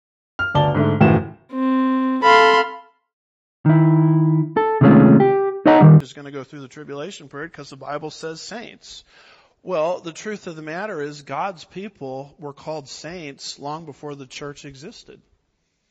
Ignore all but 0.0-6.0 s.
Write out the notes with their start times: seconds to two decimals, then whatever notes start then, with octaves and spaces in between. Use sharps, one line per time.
0.39 F6
0.55 G1 D2 D5 A5 G7
0.75 G#2 D3 A3
1.01 F#1 D#2 A2 E3 F#4 E7
1.53 C4
2.23 A4 F5 B5 C6
3.66 D#3 E4
4.57 A4
4.81 C3 D#3 G#3 A3 C#4 F4
5.20 G4
5.66 D#4 A4 C#5 D#5 F#5 A#5
5.81 D#2 D#3 G3